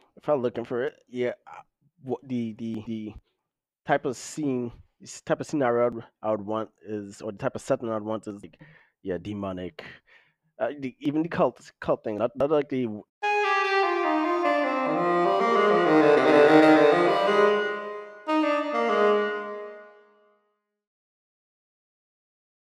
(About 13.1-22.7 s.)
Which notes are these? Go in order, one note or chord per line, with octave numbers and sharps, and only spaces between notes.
G#4
G4
G4
F4
D#4
F4
D4
C4
D#3
F3
G3
A#3
G#3
F3
D#3
D3
C3
D#3
D3
D#3
D#3
D3
F3
G3
G#3
D#4
D4
A#3
G#3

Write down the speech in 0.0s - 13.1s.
If I'm looking for it, yeah, I- what the the the type of scene, this type of scenario I would, want is, or the type of setting I'd want is like, yeah, demonic. Uh, the, even the cult cult thing, not, not like the